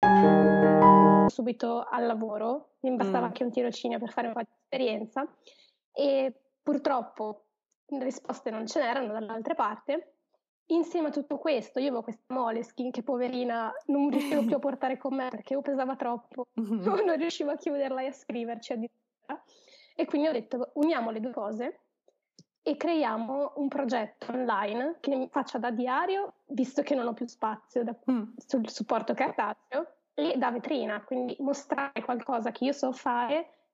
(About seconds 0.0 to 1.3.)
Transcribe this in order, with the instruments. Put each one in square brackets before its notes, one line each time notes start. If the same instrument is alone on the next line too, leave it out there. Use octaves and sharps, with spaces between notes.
[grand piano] G3 G#5
D#3
D#3
D#3
G3 B5
D#3